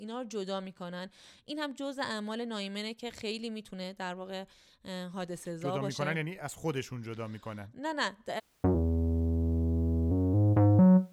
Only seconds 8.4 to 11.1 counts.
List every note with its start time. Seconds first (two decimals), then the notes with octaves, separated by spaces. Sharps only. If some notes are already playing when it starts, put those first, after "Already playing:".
8.64 F#2
8.74 E2
10.11 F#2
10.33 G#2
10.56 G#2
10.79 F#3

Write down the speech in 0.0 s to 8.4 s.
اینا رو جدا می‌کنن. این هم جزء اعمال نایمنه که خیلی می‌تونه در واقع حادثه زا جدا باشه. می‌کنن؟ یعنی از خودشون جدا می‌کنن؟ نه نه.